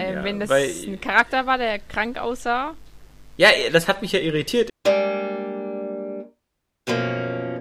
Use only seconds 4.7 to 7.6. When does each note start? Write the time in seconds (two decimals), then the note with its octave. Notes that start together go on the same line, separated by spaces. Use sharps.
4.85 G3 G#3 A#3 D4
6.87 F#2 B2 F3 A#3 C#4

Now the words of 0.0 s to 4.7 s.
äh, ja. wenn das Weil, ein Charakter war, der krank aussah. ja, das hat mich ja irritiert.